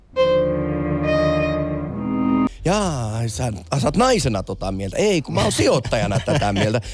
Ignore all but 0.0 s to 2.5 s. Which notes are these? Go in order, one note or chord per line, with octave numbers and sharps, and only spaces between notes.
D#2 D3 F3 C5
D#5
E2 B2 G#3 C4 D#4